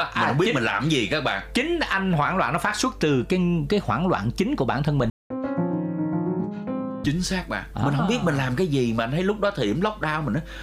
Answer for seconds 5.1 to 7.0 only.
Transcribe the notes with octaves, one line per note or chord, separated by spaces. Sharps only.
C4
C#4
F3
D#3
D#3
F3
F#3
G#3
C4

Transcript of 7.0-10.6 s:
Chính xác bạn. À. mình không biết mình làm cái gì mà anh thấy lúc đó thời điểm lockdown mình nói